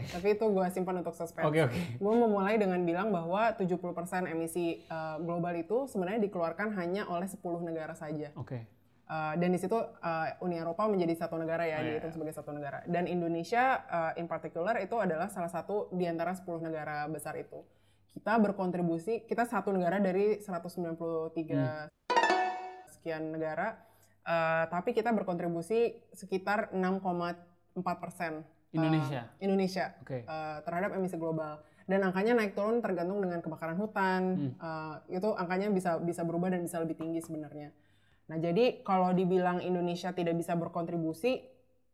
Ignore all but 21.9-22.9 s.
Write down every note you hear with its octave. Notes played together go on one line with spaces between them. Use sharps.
B4
A#5
A5
F#4